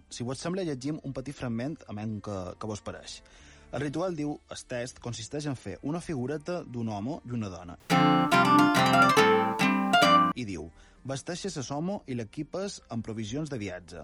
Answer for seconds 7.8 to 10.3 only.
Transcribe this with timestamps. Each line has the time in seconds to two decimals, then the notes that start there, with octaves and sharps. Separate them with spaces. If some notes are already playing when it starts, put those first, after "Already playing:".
7.90 F2 D3 F3 C4
8.31 F2 C3 G3 F4
8.45 D4
8.58 F4
8.75 F2 C3 G3 C4
8.86 G5
8.93 F5
9.02 D5
9.09 C5
9.17 A2 G3 C4 A4
9.59 A2 G3 C4
9.93 F5
10.02 G2 F3 C4 D5